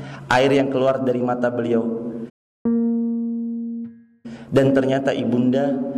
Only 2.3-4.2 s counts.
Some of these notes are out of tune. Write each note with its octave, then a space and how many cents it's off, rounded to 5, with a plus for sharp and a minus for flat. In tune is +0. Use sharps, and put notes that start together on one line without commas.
A#3 -5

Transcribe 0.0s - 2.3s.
air yang keluar dari mata beliau.